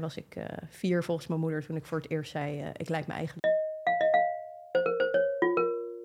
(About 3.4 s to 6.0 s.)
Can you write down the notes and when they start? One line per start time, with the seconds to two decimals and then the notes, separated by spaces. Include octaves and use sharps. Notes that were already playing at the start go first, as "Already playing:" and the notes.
3.44 D#5
3.87 F5
4.01 D#5
4.14 F5
4.75 C5
4.86 A#4
5.00 C5
5.14 C#5
5.42 F4
5.57 A#4